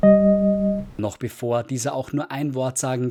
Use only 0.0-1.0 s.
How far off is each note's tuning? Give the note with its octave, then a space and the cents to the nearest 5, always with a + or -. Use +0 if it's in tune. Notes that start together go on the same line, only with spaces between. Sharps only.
G3 +0 D#5 +0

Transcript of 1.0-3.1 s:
noch bevor dieser auch nur ein Wort sagen